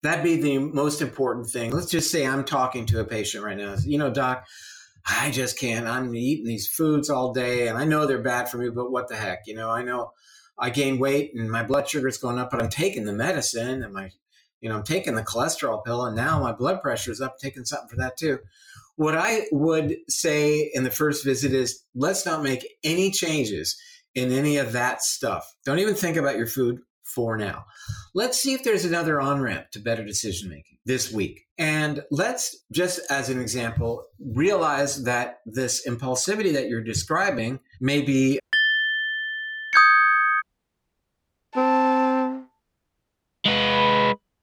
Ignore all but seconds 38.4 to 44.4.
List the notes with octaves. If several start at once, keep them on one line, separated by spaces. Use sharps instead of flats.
A6 G7
D#6 G6 G#6 C#7
C4 A5
G#3 B4